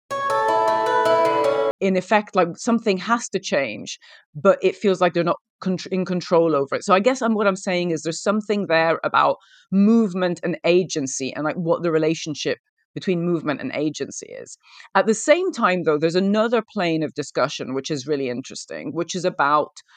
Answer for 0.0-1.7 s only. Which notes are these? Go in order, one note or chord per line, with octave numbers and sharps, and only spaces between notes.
C#5
A4
E4
A3
B4
E4
D3
C#4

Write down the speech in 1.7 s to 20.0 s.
in effect like something has to change but it feels like they're not in control over it. So i guess I'm, what i'm saying is there's something there about movement and agency and like what the relationship between movement and agency is. At the same time though there's another plane of discussion which is really interesting which is about